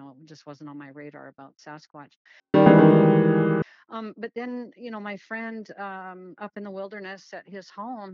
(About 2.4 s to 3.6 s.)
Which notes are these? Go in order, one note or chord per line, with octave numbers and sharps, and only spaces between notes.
D#3 G3
E3 G#3
D#3 G3
D#3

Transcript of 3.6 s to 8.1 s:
Um, but then you know my friend um, up in the wilderness at his home